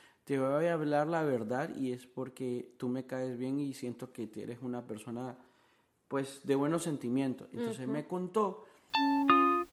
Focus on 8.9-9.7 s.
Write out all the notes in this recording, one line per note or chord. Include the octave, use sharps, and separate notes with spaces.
C#4 A5
F4 D#6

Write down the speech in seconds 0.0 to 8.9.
te voy a hablar la verdad y es porque tú me caes bien y siento que eres una persona, pues, de buenos sentimientos. Entonces me contó